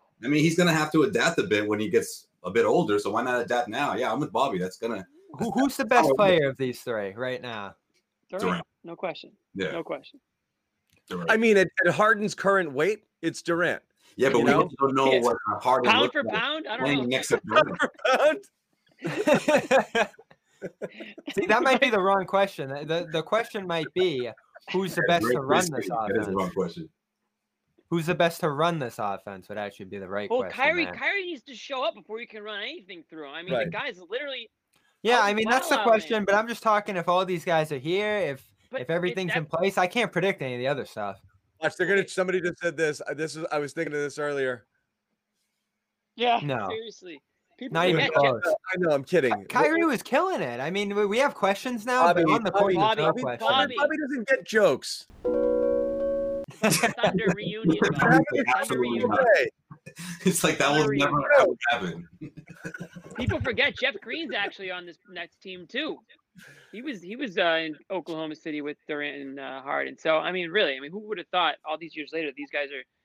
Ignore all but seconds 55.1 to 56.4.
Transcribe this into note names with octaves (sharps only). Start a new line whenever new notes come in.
A#3 D#4 F#4 B4
C#5
B4
C#5
C#5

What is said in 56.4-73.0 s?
Thunder reunion. They're though. having a Thunder reunion. It's like that will never happen. People forget Jeff Green's actually on this next team too. He was he was uh, in Oklahoma City with Durant and uh, Harden. So I mean, really, I mean, who would have thought all these years later these guys are